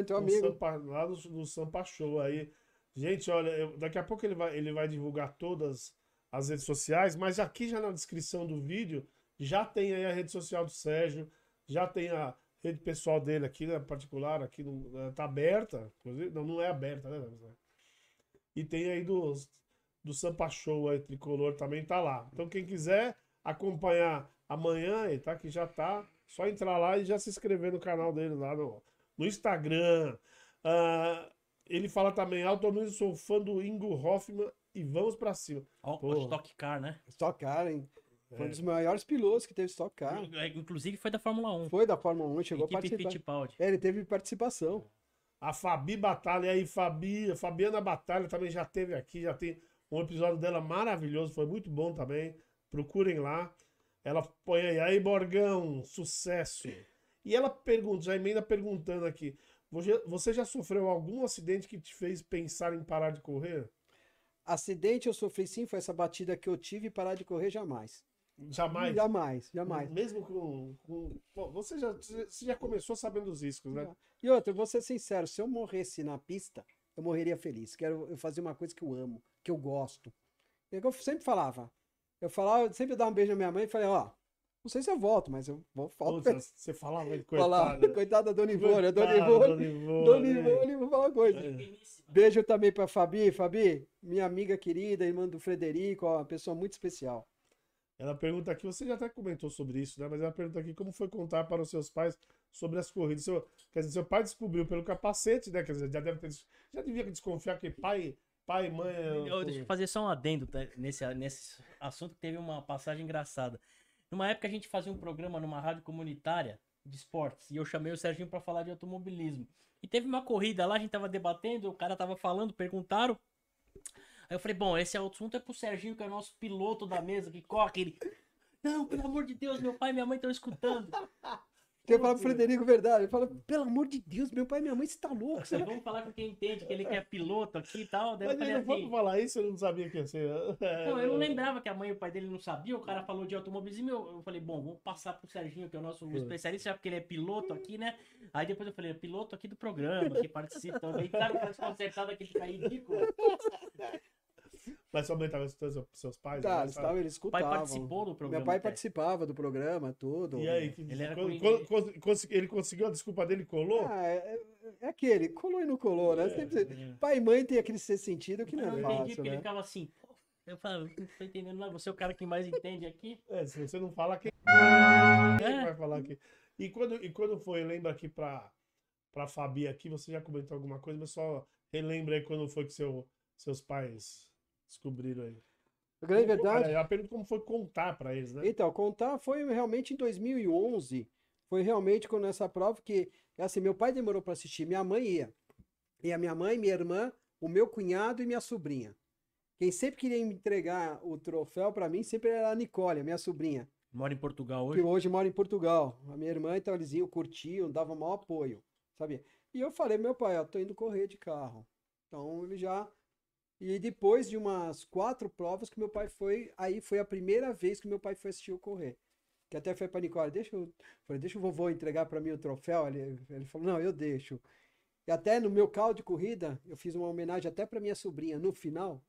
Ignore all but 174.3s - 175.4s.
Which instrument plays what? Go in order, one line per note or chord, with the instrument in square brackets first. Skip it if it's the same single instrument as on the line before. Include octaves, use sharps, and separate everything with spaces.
[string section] A2 G#3 [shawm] F#5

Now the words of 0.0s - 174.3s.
é teu amigo. Sampa, lá no, no Sampa Show aí. Gente, olha, eu, daqui a pouco ele vai, ele vai divulgar todas as redes sociais, mas aqui já na descrição do vídeo já tem aí a rede social do Sérgio, já tem a rede pessoal dele aqui, né, particular, aqui no, tá aberta, inclusive, não, não é aberta, né? E tem aí dos do Sampa Show aí, tricolor, também tá lá. Então quem quiser acompanhar amanhã, tá? Que já tá, só entrar lá e já se inscrever no canal dele lá no, no Instagram. Uh, ele fala também, automobilismo, sou fã do Ingo Hoffman e vamos pra cima. Ó, oh, Stock Car, né? Stock Car, hein? Foi um dos maiores pilotos que teve Stock Car. Inclusive foi da Fórmula 1. Foi da Fórmula 1, chegou Equipe a participar. Fittipaldi. É, ele teve participação. A Fabi Batalha aí, Fabi, a Fabiana Batalha também já teve aqui, já tem um episódio dela maravilhoso, foi muito bom também. Procurem lá. Ela põe aí, aí Borgão, sucesso. E ela pergunta, já emenda perguntando aqui: você já sofreu algum acidente que te fez pensar em parar de correr? Acidente eu sofri sim, foi essa batida que eu tive e parar de correr jamais. Jamais? Jamais, jamais. Mesmo com. com... Bom, você, já, você já começou sabendo os riscos, né? E outra, vou ser sincero: se eu morresse na pista, eu morreria feliz. Quero eu fazer uma coisa que eu amo, que eu gosto. É eu sempre falava. Eu falava, eu sempre dava um beijo na minha mãe e falei: Ó, não sei se eu volto, mas eu vou voltar. Você falava, coitada. Falava, coitada da Dona Ivone. Dona Ivone, Dona Ivone, vou falar uma coisa. É. Beijo também pra Fabi. Fabi, minha amiga querida, irmã do Frederico, ó, uma pessoa muito especial. Ela pergunta aqui, você já até comentou sobre isso, né? Mas ela pergunta aqui como foi contar para os seus pais sobre as corridas. Seu, quer dizer, seu pai descobriu pelo capacete, né? Quer dizer, já deve ter, já devia desconfiar que pai, pai, mãe. Eu, deixa eu fazer só um adendo tá? nesse, nesse assunto que teve uma passagem engraçada. Numa época a gente fazia um programa numa rádio comunitária de esportes e eu chamei o Serginho para falar de automobilismo. E teve uma corrida lá, a gente tava debatendo, o cara tava falando, perguntaram. Aí eu falei, bom, esse assunto é pro Serginho, que é o nosso piloto da mesa, que corre. Ele, não, pelo amor de Deus, meu pai e minha mãe estão escutando. Eu falo pro Frederico verdade. Ele fala, pelo amor de Deus, meu pai e minha mãe está louco. Você Vamos falar com quem entende que ele quer piloto aqui e tal. Mas ele não assim, falar isso, eu não sabia que ia ser. Não, eu não lembrava que a mãe e o pai dele não sabiam. O cara falou de automobilismo. Eu, eu falei, bom, vamos passar pro Serginho, que é o nosso especialista, já porque ele é piloto aqui, né? Aí depois eu falei, é piloto aqui do programa, que participa também. Sabe, tá desconcertado aqui, fica ridículo. Mas sua mãe estava escutando seus pais? Tá, né? estava, ele escutava. O pai participou do programa. Meu pai até. participava do programa, tudo. E aí, que, ele, era quando, ele conseguiu a desculpa dele colou? Ah, é, é, aquele, colou e não colou, né? É, Sempre, é. Pai e mãe tem aquele sentido que não, é fácil, entendi, né? ele ficava assim, eu falo, não tô entendendo nada, você é o cara que mais entende aqui. É, se você não fala, quem